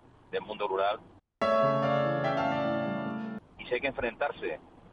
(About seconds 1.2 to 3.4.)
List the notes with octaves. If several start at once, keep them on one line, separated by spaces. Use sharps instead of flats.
A3 C#5 E5
C#3
C#3 D5 F5
E3
C#4 E5 G5
F5 A5
A2
D5
A2
G3
A3